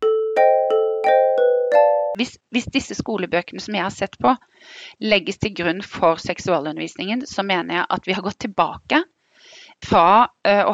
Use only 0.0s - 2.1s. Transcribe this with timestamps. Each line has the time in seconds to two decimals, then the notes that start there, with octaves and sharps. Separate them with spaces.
0.02 A4
0.36 C5 D#5 G5
0.71 A4
1.04 C5 D#5 G5
1.38 B4
1.72 D5 F5 A5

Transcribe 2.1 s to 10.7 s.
hvis, hvis, disse skolebøkene som jeg har sett på, legges til grunn for seksualundervisningen, så mener jeg at vi har gått tilbake fra å